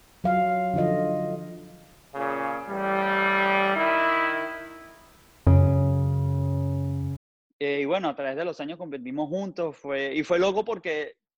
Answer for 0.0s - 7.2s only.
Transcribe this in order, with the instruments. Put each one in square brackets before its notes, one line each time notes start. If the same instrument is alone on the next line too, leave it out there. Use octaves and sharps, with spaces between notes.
[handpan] F#3 F5
D3 F3 F4 A4 D#5
[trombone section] A#2 C#3
A1 G3
D#3 E4
[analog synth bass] F#2 [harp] C#3